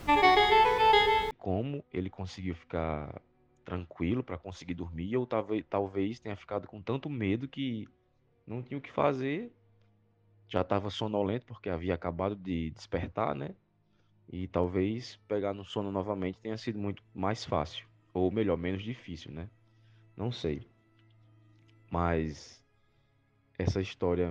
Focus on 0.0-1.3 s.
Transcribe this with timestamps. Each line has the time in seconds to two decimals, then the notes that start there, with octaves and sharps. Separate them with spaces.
0.08 D4
0.16 G#4
0.23 F#4
0.37 G#4
0.51 A4
0.65 B4
0.79 A4
0.93 G#4
1.07 A4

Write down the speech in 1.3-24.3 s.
como ele conseguiu ficar tranquilo para conseguir dormir, talvez, talvez tenha ficado com tanto medo que não tinha o que fazer já estava sonolento porque havia acabado de despertar, né? E talvez pegar no sono novamente tenha sido muito mais fácil, ou melhor, menos difícil, né? Não sei. Mas essa história